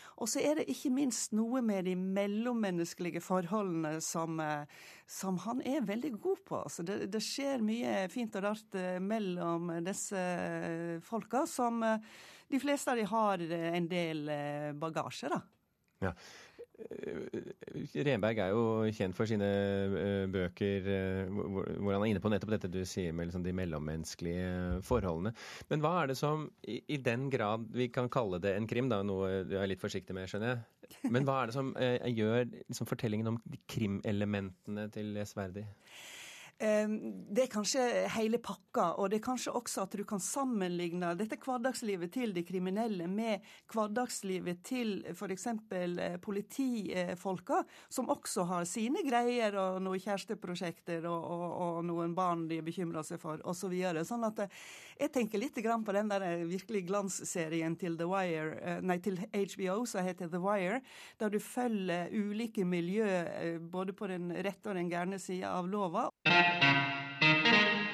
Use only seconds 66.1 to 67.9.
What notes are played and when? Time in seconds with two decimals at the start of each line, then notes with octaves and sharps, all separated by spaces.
66.26 D#3
66.30 F3
66.61 C#3
67.22 D#3
67.45 A#3
67.53 G#3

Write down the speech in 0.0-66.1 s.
Og så er det ikke minst noe med de mellommenneskelige forholdene som, som, han er veldig god på. Altså det, det, skjer mye fint og rart mellom disse folka, som de fleste av de har en del bagasje, da. Ja. Renberg er jo kjent for sine bøker hvor han er inne på nettopp dette du sier med liksom de mellommenneskelige forholdene. Men hva er det som, i den grad vi kan kalle det en krim, da, noe du er litt forsiktig med, skjønner jeg, men hva er det som gjør liksom, fortellingen om krimelementene til lesverdig? Det er kanskje hele pakka, og det er kanskje også at du kan sammenligne dette hverdagslivet til de kriminelle med hverdagslivet til f.eks. Eh, politifolka, som også har sine greier og noen kjæresteprosjekter og, og, og noen barn de bekymrer seg for, osv. Så videre. sånn at eh, jeg tenker litt på den der eh, virkelig glansserien til The Wire, nei, til HBO som heter The Wire, der du følger ulike miljø både på den rette og den gærne sida av lova.